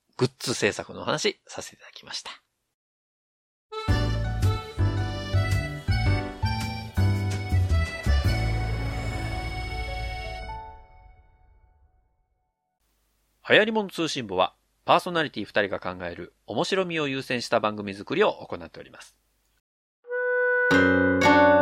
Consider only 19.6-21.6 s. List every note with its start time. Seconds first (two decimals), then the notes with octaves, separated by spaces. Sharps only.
20.07 B4
20.71 F#2 C5
21.21 D4 F#4 C#5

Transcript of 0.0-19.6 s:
グッズ制作のお話させていただきました。流行り物通信簿は、パーソナリティ2人が考える面白みを優先した番組作りを行っております。